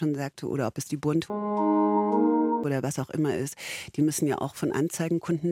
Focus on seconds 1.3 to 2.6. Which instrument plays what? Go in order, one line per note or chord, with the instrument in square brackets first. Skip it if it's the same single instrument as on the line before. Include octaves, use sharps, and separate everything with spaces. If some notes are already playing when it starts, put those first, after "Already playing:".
Already playing: [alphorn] G#3
[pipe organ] D#4
[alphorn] A#3 [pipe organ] D#4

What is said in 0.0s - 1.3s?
schon sagte, oder ob es die Bund